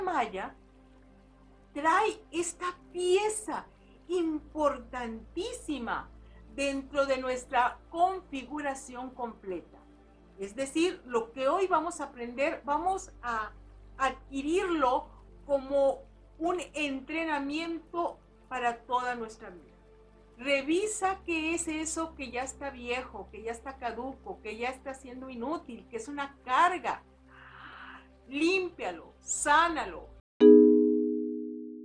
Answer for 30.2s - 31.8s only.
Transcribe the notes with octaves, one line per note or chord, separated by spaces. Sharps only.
B3 D#4 G#4